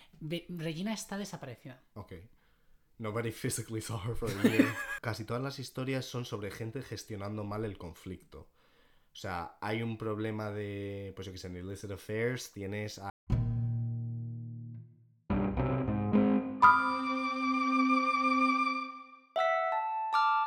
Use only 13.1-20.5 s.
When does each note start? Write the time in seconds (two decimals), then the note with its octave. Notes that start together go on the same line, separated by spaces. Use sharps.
13.30 A#2 D#3
15.30 B1 G2
15.57 B1 C3
15.87 G#2
16.13 G#3 B3 C4
16.62 C4 B5 D6 D#6 F6
19.36 E5 F#5 E6 B6
19.72 A5
20.13 A5 D6 F6